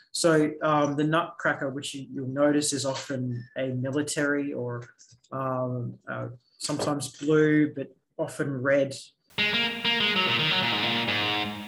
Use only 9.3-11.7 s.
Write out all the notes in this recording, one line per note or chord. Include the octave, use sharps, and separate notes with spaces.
G#3
A#3
A#3
G#3
F#3
A#2
D#3
F#3
A#2
G#2
A#2
G#2